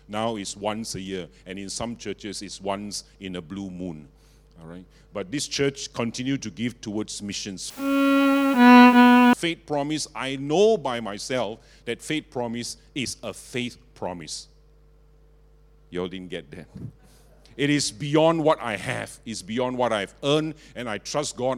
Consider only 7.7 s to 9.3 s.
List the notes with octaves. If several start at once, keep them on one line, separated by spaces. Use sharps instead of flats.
C#4
B3
B3